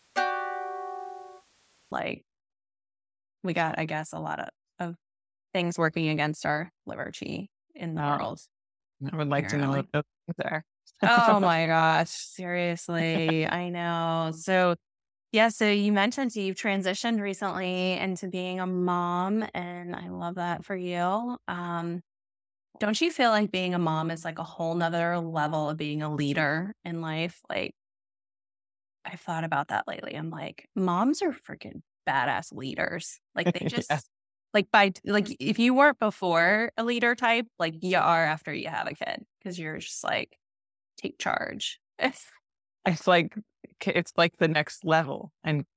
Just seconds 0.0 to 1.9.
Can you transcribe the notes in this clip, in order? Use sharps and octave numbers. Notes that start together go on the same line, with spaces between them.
F#4 G4 D5